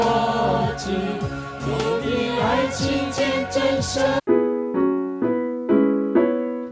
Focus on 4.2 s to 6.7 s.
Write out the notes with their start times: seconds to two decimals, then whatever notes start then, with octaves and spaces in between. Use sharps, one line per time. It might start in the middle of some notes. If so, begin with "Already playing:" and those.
4.27 B3 E4 G#4
4.74 F#3 C#4 F#4
5.22 B3 E4 B4
5.69 G#3 C#4 E4 B4
6.15 B3 E4 C#5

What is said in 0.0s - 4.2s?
记。你的爱情见证胜